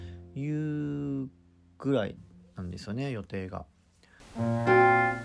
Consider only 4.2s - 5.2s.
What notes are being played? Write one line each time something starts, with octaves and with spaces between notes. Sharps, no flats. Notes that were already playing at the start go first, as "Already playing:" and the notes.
A#2
C4 F4 F#4 G5